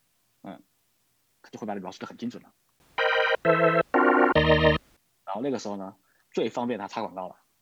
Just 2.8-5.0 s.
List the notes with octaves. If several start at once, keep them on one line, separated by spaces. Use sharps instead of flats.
A#4 C5 D#5 G5 B5
E3 A4 C5 E5
C4 D4 F4 F#4 A#4
D#2 D#3 D5 D#5 A#5 C6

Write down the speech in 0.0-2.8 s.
嗯，就会把你描述的很精准了。